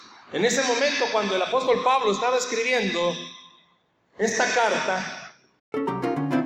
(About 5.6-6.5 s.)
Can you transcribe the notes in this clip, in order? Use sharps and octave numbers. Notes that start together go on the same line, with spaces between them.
C#4 A4
C2 F#3 G4 A#5
C#4 D#4 F4 A#4
D3 C#4
D#3 F3 C4 D4 E4 F4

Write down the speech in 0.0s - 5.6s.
En ese momento, cuando el apóstol Pablo estaba escribiendo esta carta,